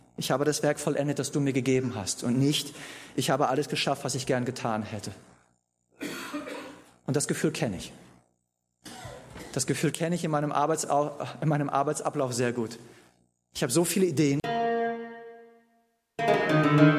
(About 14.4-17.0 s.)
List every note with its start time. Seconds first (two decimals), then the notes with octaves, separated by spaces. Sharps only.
14.44 A#3
16.19 A#3
16.28 G#3
16.34 F#3
16.49 D#3
16.63 D3
16.78 D#3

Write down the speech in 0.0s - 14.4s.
ich habe das Werk vollendet, das du mir gegeben hast und nicht, ich habe alles geschafft, was ich gern getan hätte. Und das Gefühl kenne ich. Das Gefühl kenne ich in meinem, in meinem Arbeitsablauf sehr gut. Ich habe so viele Ideen.